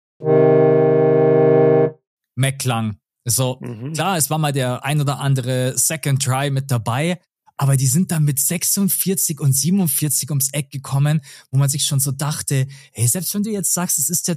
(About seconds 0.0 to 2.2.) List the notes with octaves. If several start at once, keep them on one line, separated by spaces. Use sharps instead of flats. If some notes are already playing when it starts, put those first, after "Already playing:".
C3 D#3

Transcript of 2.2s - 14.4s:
McClung. So, mhm. klar, es war mal der ein oder andere Second Try mit dabei, aber die sind dann mit 46 und 47 ums Eck gekommen, wo man sich schon so dachte, hey, selbst wenn du jetzt sagst, es ist der